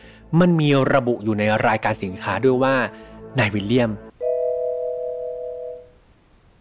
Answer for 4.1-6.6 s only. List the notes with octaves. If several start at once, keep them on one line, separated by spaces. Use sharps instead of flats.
B4 D#5 E5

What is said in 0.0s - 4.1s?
มันมีระบุอยู่ในรายการสินค้าด้วยว่านายวิลเลียม